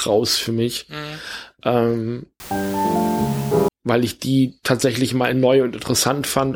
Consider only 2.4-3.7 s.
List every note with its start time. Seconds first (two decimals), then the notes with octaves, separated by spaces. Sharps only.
2.51 G2 G5
2.74 A5
2.84 F3 A3
2.95 F5
3.18 C#2
3.51 C#3 E3 G3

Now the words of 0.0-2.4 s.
raus für mich. Mhm. Ähm,